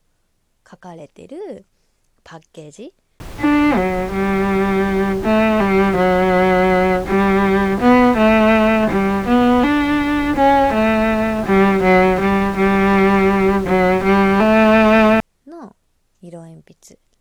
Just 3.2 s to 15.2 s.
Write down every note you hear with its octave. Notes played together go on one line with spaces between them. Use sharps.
D4
F#3
G3
A3
G3
F#3
G3
B3
A3
G3
B3
D4
C#4
A3
G3
F#3
G3
G3
F#3
G3
A3